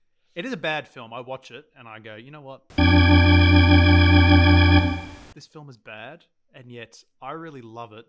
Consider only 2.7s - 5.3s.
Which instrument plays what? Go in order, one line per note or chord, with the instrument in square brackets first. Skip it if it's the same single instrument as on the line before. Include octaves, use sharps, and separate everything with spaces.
[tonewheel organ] F2 D4 G5 G#6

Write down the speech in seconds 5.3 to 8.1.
This film is bad, and yet I really love it.